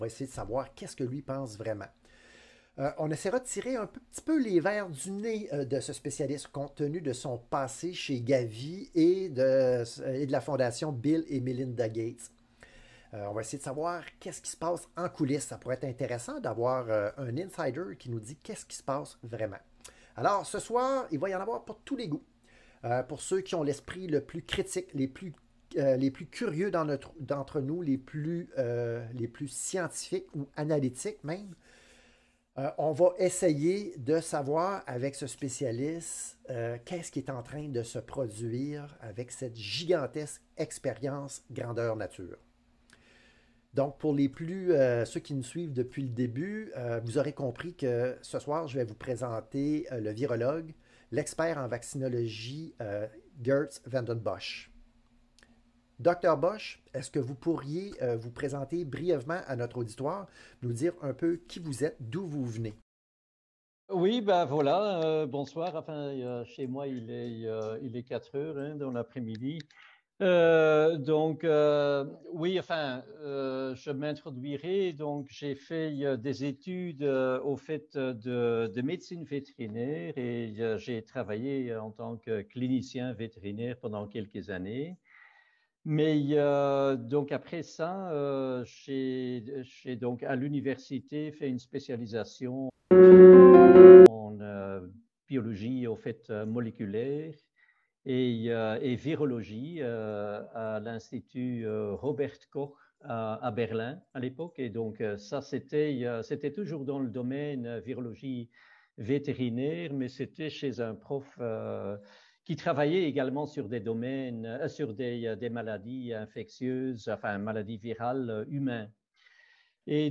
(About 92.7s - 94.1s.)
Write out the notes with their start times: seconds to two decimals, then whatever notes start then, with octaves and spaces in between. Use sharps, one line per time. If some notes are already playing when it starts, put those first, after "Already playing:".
92.91 F#3
93.12 F#3
93.33 C4
93.54 F4
93.75 F#3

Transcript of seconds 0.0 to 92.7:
va essayer de savoir qu'est-ce que lui pense vraiment. Euh, on essaiera de tirer un petit peu les verres du nez de ce spécialiste compte tenu de son passé chez Gavi et de, et de la fondation Bill et Melinda Gates. Euh, on va essayer de savoir qu'est-ce qui se passe en coulisses. Ça pourrait être intéressant d'avoir euh, un insider qui nous dit qu'est-ce qui se passe vraiment. Alors, ce soir, il va y en avoir pour tous les goûts. Euh, pour ceux qui ont l'esprit le plus critique, les plus, curieux d'entre nous, les plus scientifiques ou analytiques même, on va essayer de savoir avec ce spécialiste qu'est-ce qui est en train de se produire avec cette gigantesque expérience grandeur nature. Donc, pour les plus, euh, ceux qui nous suivent depuis le début, euh, vous aurez compris que ce soir, je vais vous présenter euh, le virologue, l'expert en vaccinologie Gertz Vanden Bosch. Docteur Bosch, est-ce que vous pourriez vous présenter brièvement à notre auditoire, nous dire un peu qui vous êtes, d'où vous venez? Oui, ben voilà, bonsoir. Enfin, chez moi, il est, il est 4 heures hein, dans l'après-midi. Euh, donc, euh, oui, enfin, euh, je m'introduirai. Donc, j'ai fait des études au fait de, de, médecine vétérinaire et j'ai travaillé en tant que clinicien vétérinaire pendant quelques années. Mais donc après ça, j'ai donc à l'université fait une spécialisation